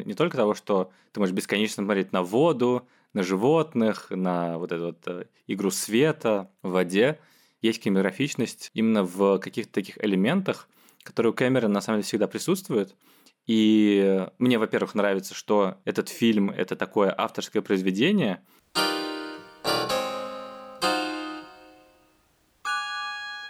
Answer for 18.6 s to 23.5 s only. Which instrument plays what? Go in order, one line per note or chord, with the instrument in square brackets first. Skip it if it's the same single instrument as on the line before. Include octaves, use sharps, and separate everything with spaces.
[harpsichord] D#4 F4 G4 A#4 B4 D5
B1 G2 E3 A#4 B4 D5
G#3 C4 C#5
D#4 F4 F#4 G#4 C5
[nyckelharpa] G#5 [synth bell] D6 F#6 F7